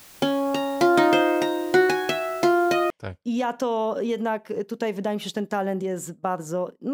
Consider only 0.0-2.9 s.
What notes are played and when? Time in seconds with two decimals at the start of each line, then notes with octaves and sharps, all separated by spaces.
0.22 C#4
0.54 A#5
0.81 F4
0.97 D#4
1.13 C5
1.42 A#5
1.74 F#4
1.90 G#5
2.09 E5
2.43 F4
2.71 D#5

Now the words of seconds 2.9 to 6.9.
Tak. I ja to jednak tutaj wydaje mi się, że ten talent jest bardzo,